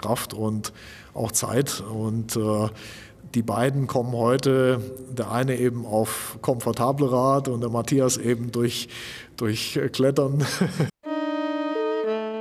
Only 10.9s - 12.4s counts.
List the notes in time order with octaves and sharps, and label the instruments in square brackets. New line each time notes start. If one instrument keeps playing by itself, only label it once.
[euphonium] D4 [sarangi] D#4
[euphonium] A4
[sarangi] A3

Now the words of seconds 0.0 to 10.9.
Kraft und auch Zeit und äh, die beiden kommen heute, der eine eben auf komfortable Rad und der Matthias eben durch, durch Klettern